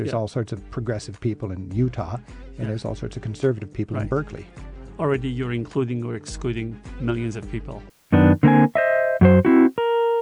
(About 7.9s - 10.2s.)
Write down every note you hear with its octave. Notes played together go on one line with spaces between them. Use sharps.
F#2 D#3 B3 D4
D3 A#3 C4 G#5
C5 D#5 E5
F#2 F#3 C5
C4 E4 F#4
A#4